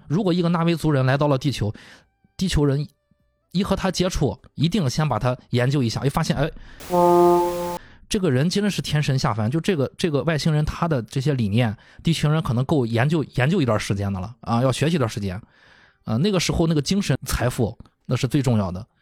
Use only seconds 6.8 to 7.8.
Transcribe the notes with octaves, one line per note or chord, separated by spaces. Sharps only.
F3